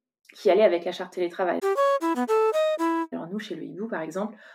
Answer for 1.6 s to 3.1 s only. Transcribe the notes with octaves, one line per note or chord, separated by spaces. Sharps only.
G4
C#5
E4
B3
A4
D#5
E4